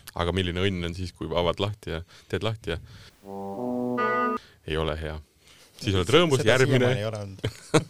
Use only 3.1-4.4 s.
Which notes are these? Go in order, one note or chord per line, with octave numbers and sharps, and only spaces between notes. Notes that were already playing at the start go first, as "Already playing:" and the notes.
G2
B2
A3 B3